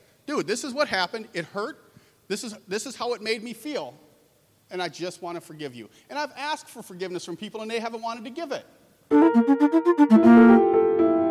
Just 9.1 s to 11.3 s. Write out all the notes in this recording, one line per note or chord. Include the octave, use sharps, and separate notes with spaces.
D4 A4
E4 A#4
A#3
C#4
D4
E4
F4
D4
A3
E4
A#3 F4
A4
G4
A4
E4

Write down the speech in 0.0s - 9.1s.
dude, this is what happened. It hurt. This is, this is how it made me feel. And I just want to forgive you. And I've asked for forgiveness from people and they haven't wanted to give it.